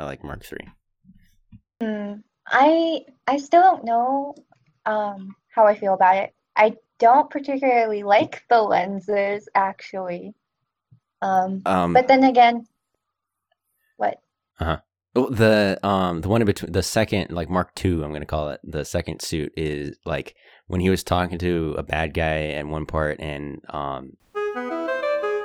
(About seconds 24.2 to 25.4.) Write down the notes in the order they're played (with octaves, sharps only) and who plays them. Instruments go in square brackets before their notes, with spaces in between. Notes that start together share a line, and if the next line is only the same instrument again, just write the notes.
[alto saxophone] G#4
B3
E4
C5
D5
G#4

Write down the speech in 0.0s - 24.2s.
like mark 3 Hmm. I I still don't know um, how I feel about it. I don't particularly like the lenses, actually. Um, um but then again, what? Uh Oh, the um the one in between the second like Mark two I'm gonna call it the second suit is like when he was talking to a bad guy at one part and um